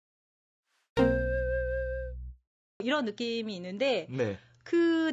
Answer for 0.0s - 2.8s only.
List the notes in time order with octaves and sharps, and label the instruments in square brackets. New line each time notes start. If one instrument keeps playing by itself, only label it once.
[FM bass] B1 [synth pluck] A#3 C4 A#4 [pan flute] C5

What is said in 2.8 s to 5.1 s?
이런 느낌이 있는데 네. 그